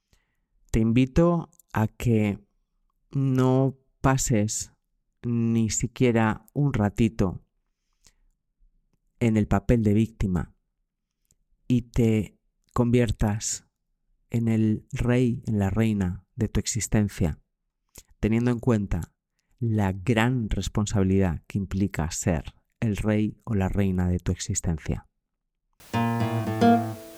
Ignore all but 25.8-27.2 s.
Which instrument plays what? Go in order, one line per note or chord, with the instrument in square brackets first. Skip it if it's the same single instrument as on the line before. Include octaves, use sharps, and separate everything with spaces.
[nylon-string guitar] A#2
A2
A2
A#3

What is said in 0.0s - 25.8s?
Te invito a que no pases ni siquiera un ratito en el papel de víctima y te conviertas en el rey, en la reina de tu existencia, teniendo en cuenta la gran responsabilidad que implica ser el rey o la reina de tu existencia.